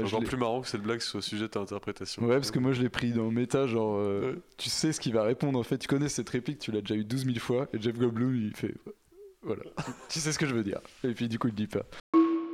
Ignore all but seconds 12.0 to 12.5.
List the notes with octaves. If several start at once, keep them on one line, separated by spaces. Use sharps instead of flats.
E4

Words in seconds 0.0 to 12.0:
C'est encore plus marrant que cette blague soit sujette à interprétation. Ouais, parce que moi je l'ai pris dans le méta, genre, euh, Ouais. tu sais ce qu'il va répondre en fait, tu connais cette réplique, tu l'as déjà eu 12 000 fois, et Jeff Goldblum il fait. Voilà, tu sais ce que je veux dire. Et puis du coup il dit pas.